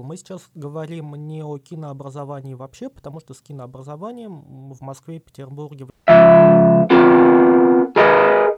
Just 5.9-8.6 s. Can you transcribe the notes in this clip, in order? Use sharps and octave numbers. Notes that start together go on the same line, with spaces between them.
C#2 F3 E5
B3 C4 F4 A#4
G#4 A#4 B4 D#5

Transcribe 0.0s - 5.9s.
Мы сейчас говорим не о кинообразовании вообще, потому что с кинообразованием в Москве, Петербурге, в